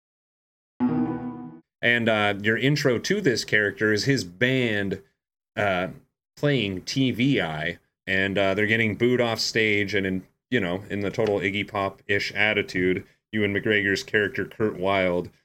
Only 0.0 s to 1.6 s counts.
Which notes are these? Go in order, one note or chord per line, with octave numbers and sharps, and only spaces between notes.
B2
D#3
E3
B3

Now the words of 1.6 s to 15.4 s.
and uh, your intro to this character is his band uh, playing TV Eye, and uh, they're getting booed off stage, and in you know, in the total Iggy Pop ish attitude, Ewan McGregor's character Kurt Wilde